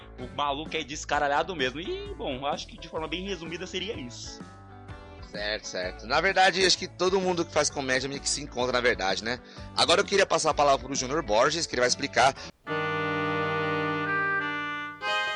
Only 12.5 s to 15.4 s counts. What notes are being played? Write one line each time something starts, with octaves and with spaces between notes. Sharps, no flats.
G2 D#3 D4
G4
D4
G#4 C5 D#5